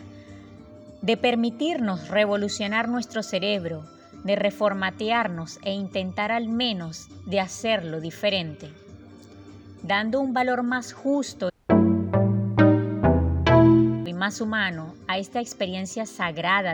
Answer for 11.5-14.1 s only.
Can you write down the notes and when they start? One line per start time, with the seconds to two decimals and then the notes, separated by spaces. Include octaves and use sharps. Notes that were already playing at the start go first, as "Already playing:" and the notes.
11.69 G2 F#3 A3 E4
12.13 A2 G3
12.58 A2 G3 D#4
13.03 E2 C3 E3
13.47 B2 A3 E4